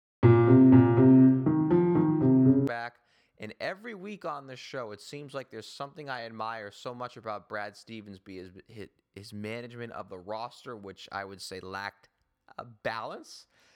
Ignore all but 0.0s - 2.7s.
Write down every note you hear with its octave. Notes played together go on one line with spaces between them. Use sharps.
A#2
C3
A#2
C3
D#3
F3
D#3
C3
C#3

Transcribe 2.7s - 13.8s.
back. And every week on this show, it seems like there's something I admire so much about Brad Stevens, be his, management of the roster, which I would say lacked a balance